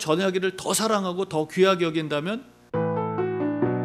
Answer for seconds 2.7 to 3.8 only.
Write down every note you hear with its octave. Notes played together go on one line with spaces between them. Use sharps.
A2 E3 B4
A4
F#4
D4
B2 F#3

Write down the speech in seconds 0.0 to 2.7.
전화기를 더 사랑하고 더 귀하게 여긴다면